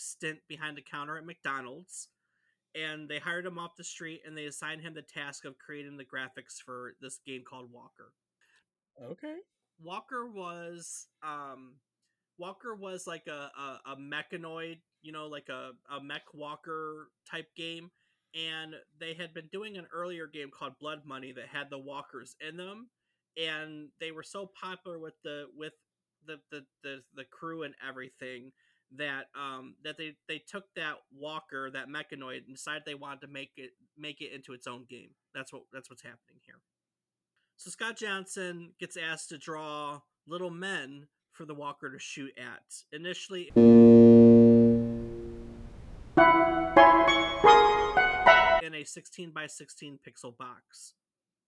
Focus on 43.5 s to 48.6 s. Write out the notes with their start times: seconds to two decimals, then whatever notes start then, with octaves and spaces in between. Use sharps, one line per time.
43.56 A#2
46.17 E4 F#5
46.76 E4 C#5 G#5 C6
47.08 C#6
47.44 G#4 A#4 C6 D#6
47.97 F#5
48.26 E5 F#5 A#5 B5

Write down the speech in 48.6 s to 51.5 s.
in a 16 by 16 pixel box.